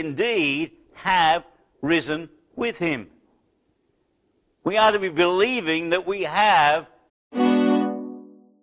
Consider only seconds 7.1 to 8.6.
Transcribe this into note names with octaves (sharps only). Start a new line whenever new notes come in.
G#3 B3 D4 F#4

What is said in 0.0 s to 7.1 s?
indeed have risen with Him. We are to be believing that we have